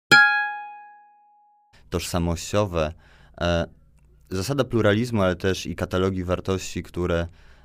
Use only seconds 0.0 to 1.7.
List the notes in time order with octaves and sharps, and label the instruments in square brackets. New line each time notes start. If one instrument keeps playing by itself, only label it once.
[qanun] G#5 [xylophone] F6 G#6 D7